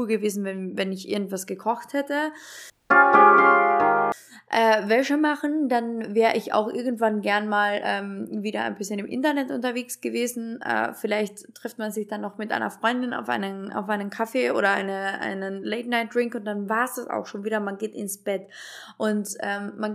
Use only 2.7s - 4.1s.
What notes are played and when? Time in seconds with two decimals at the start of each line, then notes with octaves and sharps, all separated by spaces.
2.90 C#4 F4 G4
3.13 G#3 C#4 G4
3.38 F5 C6
3.80 D#3